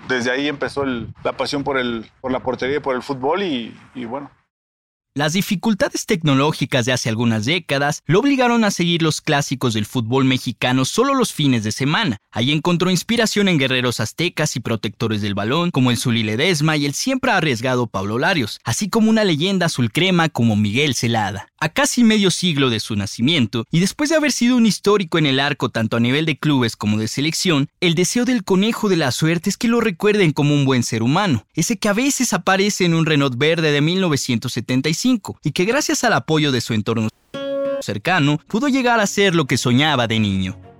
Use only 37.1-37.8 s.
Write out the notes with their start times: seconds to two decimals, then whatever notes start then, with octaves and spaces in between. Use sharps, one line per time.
37.34 C#4
37.65 C4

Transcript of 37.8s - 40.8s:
cercano pudo llegar a ser lo que soñaba de niño.